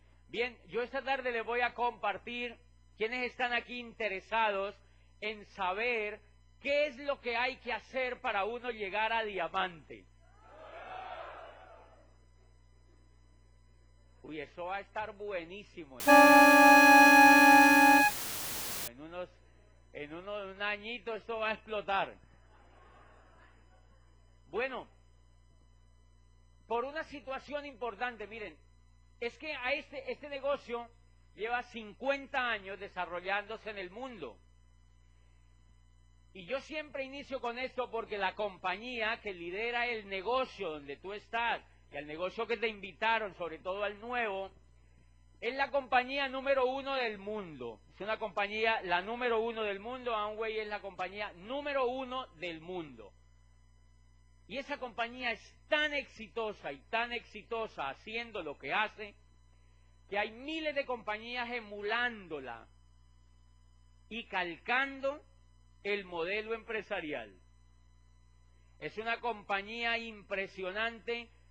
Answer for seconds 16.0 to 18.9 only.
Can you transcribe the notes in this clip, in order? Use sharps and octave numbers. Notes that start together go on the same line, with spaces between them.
C#4 D4 D5 G#5